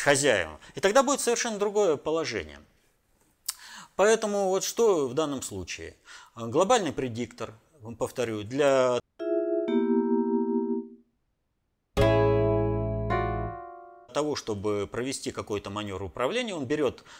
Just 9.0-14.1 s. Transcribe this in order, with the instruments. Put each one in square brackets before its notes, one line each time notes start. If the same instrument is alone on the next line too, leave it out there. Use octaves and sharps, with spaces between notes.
[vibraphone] E4 F4 G#4 E5
A#3 B3 E4 G4 A#5
[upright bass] A1 G#3 [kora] C#4 [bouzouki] E4 G#4
[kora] F4 F#4 D5